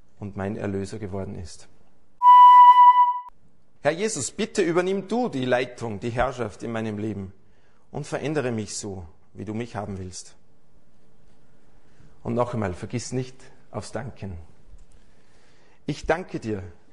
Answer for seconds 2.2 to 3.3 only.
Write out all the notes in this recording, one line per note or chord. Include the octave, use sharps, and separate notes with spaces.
B5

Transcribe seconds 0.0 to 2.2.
und mein Erlöser geworden ist.